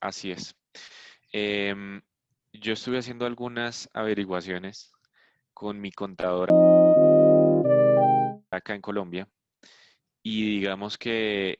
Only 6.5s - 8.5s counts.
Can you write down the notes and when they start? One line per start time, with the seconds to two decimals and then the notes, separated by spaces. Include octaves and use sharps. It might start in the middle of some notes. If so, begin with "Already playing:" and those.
Already playing: F3 C4 D#4 D#5
6.94 D#3 G3 C4 F4
7.63 C3 D#3 G#3 D5
7.97 G5